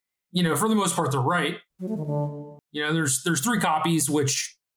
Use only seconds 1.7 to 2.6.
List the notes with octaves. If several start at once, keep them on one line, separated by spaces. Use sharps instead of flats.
F#3
A3
D#3
D3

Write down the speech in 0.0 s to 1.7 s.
you know, for the most part, they're right.